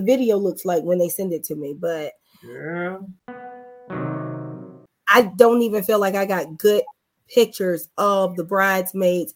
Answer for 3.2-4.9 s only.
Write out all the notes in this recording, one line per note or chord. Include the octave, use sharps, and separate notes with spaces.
B3
C3 D#3 F#3